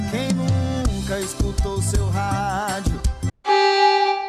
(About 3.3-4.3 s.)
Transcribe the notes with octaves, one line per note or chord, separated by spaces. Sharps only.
G4 G#5